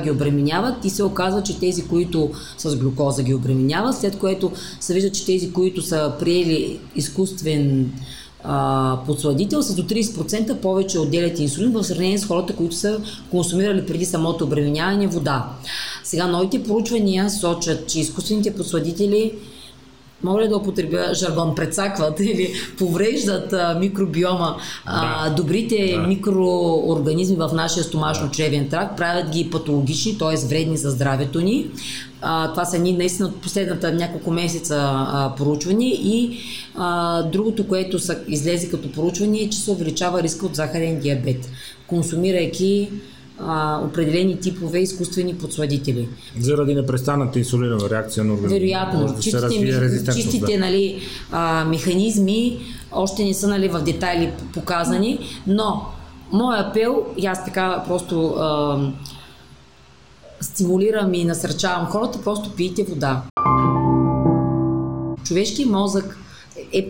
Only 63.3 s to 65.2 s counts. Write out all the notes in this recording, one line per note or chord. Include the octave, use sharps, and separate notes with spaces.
D6
C2 C6
E3
A5
C2
C2
E3